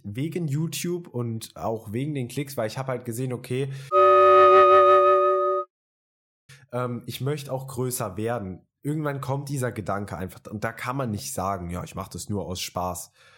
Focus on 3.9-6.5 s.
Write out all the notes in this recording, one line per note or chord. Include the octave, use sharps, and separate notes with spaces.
F#4 D5 D#6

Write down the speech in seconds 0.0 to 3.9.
wegen YouTube und auch wegen den Klicks, weil ich habe halt gesehen, okay,